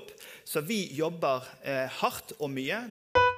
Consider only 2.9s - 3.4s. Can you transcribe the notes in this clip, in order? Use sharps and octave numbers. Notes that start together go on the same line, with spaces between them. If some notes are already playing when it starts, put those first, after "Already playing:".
B4